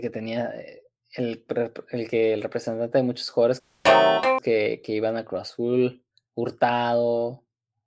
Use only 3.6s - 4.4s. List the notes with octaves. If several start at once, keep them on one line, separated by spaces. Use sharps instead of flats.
C3 D#3 F#3 A3
C4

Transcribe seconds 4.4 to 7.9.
que, iban a Cruz Azul, Hurtado.